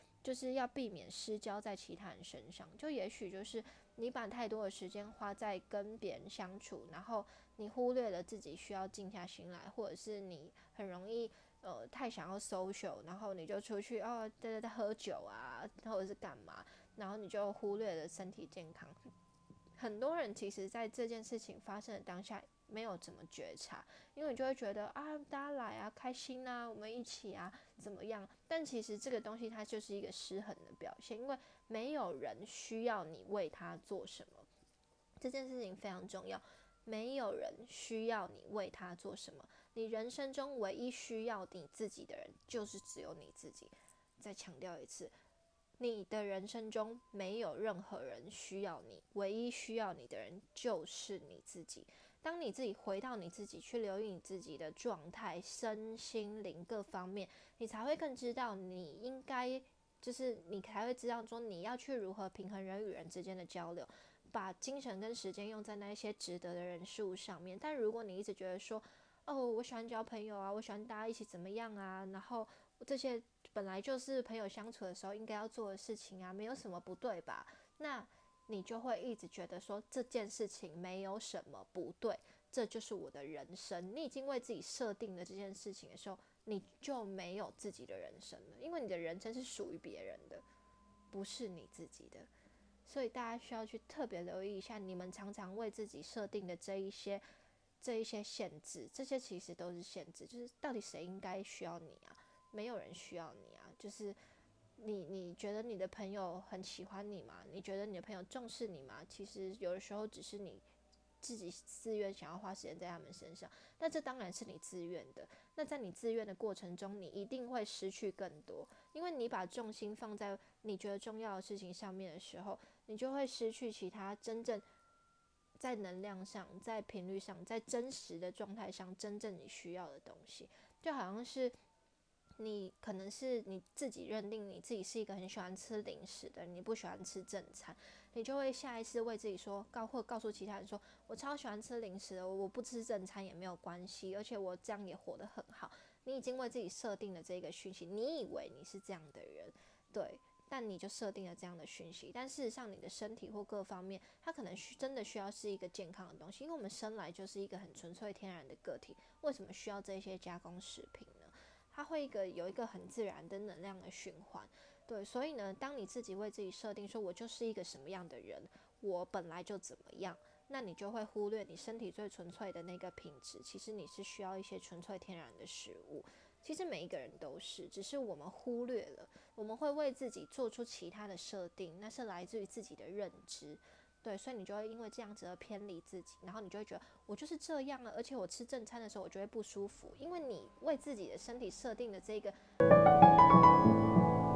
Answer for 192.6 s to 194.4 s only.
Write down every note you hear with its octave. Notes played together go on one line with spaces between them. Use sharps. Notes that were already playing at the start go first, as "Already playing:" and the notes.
Already playing: A2 E3 B4 C#5
E3 D5
F#5
E3 G#5
B5
E3 C#6
B5
A2
E3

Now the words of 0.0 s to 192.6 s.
就是要避免失焦在其他人身上，就也许就是你把太多的时间花在跟别人相处，然后你忽略了自己需要静下心来，或者是你很容易 呃太想要 social，然后你就出去哦在在在喝酒啊，或者是干嘛，然后你就忽略了身体健康。很多人其实在这件事情发生的当下。没有怎么觉察，因为你就会觉得啊，大家来啊，开心啊，我们一起啊，怎么样？但其实这个东西它就是一个失衡的表现，因为没有人需要你为他做什么，这件事情非常重要。没有人需要你为他做什么。你人生中唯一需要你自己的人，就是只有你自己。再强调一次，你的人生中没有任何人需要你，唯一需要你的人就是你自己。当你自己回到你自己，去留意你自己的状态、身心灵各方面，你才会更知道你应该，就是你才会知道说你要去如何平衡人与人之间的交流，把精神跟时间用在那些值得的人事物上面。但如果你一直觉得说，哦，我喜欢交朋友啊，我喜欢大家一起怎么样啊，然后这些本来就是朋友相处的时候应该要做的事情啊，没有什么不对吧？那你就会一直觉得说这件事情没有什么不对，这就是我的人生。你已经为自己设定了这件事情的时候，你就没有自己的人生了，因为你的人生是属于别人的，不是你自己的。所以大家需要去特别留意一下，你们常常为自己设定的这一些。这一些限制，这些其实都是限制。就是到底谁应该需要你啊？没有人需要你啊。就是你，你觉得你的朋友很喜欢你吗？你觉得你的朋友重视你吗？其实有的时候只是你自己自愿想要花时间在他们身上。那这当然是你自愿的。那在你自愿的过程中，你一定会失去更多，因为你把重心放在你觉得重要的事情上面的时候，你就会失去其他真正。在能量上，在频率上，在真实的状态上，真正你需要的东西，就好像是你可能是你自己认定你自己是一个很喜欢吃零食的，你不喜欢吃正餐，你就会下意识为自己说，告或告诉其他人说，我超喜欢吃零食的，我不吃正餐也没有关系，而且我这样也活得很好。你已经为自己设定了这个讯息，你以为你是这样的人，对。但你就设定了这样的讯息，但事实上你的身体或各方面，它可能需真的需要是一个健康的东西，因为我们生来就是一个很纯粹天然的个体，为什么需要这些加工食品呢？它会一个有一个很自然的能量的循环，对，所以呢，当你自己为自己设定说我就是一个什么样的人，我本来就怎么样，那你就会忽略你身体最纯粹的那个品质，其实你是需要一些纯粹天然的食物。其实每一个人都是，只是我们忽略了，我们会为自己做出其他的设定，那是来自于自己的认知，对，所以你就会因为这样子而偏离自己，然后你就会觉得我就是这样了，而且我吃正餐的时候我就会不舒服，因为你为自己的身体设定的这个